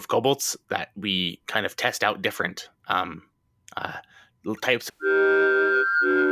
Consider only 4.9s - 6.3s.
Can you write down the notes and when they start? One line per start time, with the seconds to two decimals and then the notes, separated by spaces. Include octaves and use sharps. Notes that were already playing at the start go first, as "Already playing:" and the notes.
5.01 D#4 G4 B4 F6 G6
6.01 D4 F#4 B4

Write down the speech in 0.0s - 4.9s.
of kobolds that we kind of test out different um, uh, types